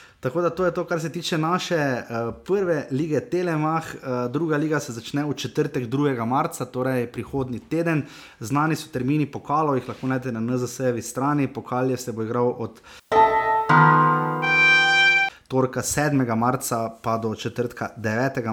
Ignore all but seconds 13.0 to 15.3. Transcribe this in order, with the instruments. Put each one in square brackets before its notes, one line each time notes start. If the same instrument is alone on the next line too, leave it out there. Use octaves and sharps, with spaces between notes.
[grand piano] A4 A5 [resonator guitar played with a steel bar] D#5 E5
[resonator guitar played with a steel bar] D#3 F3 B3
[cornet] G5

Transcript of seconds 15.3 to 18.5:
torka 7. marca pa do četrtka 9.